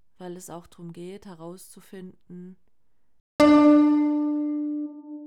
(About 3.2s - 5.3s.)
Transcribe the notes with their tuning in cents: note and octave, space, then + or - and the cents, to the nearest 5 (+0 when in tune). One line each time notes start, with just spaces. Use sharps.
D4 +20